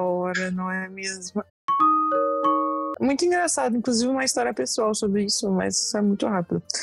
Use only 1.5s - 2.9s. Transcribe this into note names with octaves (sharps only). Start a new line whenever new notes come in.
C#6
D#4 D#6
A#4 C#5
D#4 C#6